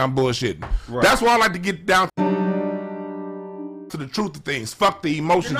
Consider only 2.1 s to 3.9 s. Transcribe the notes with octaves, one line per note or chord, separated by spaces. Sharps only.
F#3 G3 D4 D#4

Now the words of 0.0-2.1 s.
I'm bullshitting. That's why I like to get down